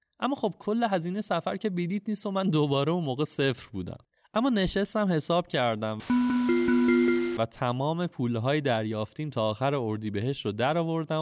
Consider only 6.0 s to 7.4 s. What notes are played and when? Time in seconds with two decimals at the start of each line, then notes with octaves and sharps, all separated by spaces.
6.10 B3
6.30 B3
6.49 F4
6.68 B3
6.88 F4
7.08 F4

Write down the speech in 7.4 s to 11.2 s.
و تمام پولهای دریافتیم تا آخر اردیبهشت رو در آوردم